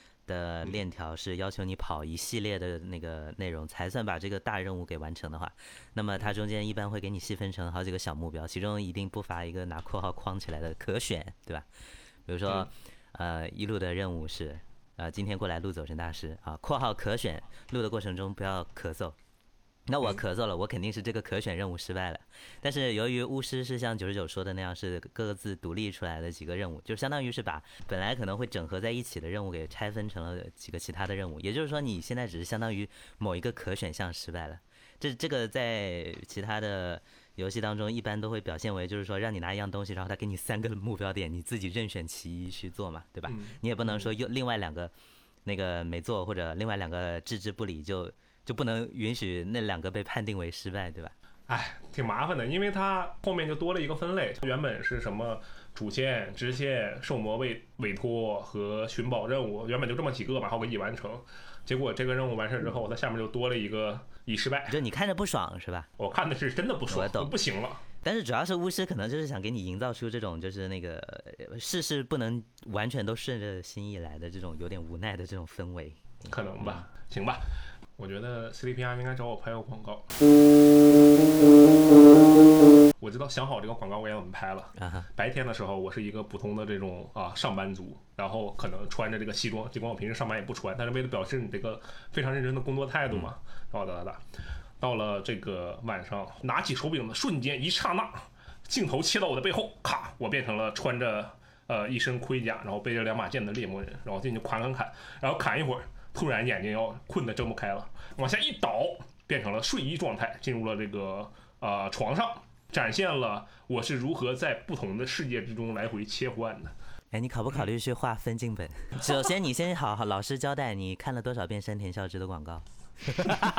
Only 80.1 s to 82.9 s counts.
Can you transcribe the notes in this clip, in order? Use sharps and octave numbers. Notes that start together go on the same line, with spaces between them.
D3
D3
D#3
D3
D#3
D3
D3
D#3
D#3
D3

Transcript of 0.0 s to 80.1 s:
的链条是要求你跑一系列的那个内容才算把这个大任务给完成的话，那么它中间一般会给你细分成好几个小目标，其中一定不乏一个拿括号框起来的可选，对吧？比如说，呃，一路的任务是，呃，今天过来录走神大师啊，括号可选，录的过程中不要咳嗽。那我嗯咳嗽了，我肯定是这个可选任务失败了。但是由于巫师是像九十九说的那样，是各自独立出来的几个任务，就相当于是把本来可能会整合在一起的任务给拆分成了几个其他的任务。也就是说，你现在只是相当于某一个可选项失败了。这这个在其他的游戏当中一般都会表现为，就是说让你拿一样东西，然后他给你三个目标点，你自己任选其一去做嘛，对吧？嗯你也不能说又另外两个那个没做或者另外两个置之不理就就不能允许那两个被判定为失败，对吧？哎，挺麻烦的，因为它后面就多了一个分类，原本是什么主线、支线、受魔委委托和寻宝任务，原本就这么几个嘛，然后给你完成。结果这个任务完事之后，它下面就多了一个已失败。就你看着不爽是吧？我看的是真的不爽我，不行了。但是主要是巫师可能就是想给你营造出这种就是那个呃事事不能完全都顺着心意来的这种有点无奈的这种氛围。可能吧，行吧。我觉得 CDPR 应该找我拍个广告。